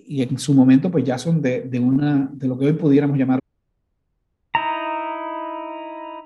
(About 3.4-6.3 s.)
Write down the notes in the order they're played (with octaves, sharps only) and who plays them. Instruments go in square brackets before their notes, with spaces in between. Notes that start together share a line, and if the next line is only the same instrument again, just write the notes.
[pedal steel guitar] D#4 E4 A#5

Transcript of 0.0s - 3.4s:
en su momento pues ya son de, de, una, de lo que hoy pudiéramos llamar